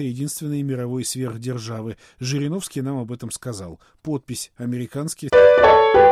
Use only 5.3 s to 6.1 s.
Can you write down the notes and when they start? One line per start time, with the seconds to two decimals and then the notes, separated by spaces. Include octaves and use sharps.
5.32 B4 D5
5.58 D5
5.63 A4 C#5
5.94 G4 B4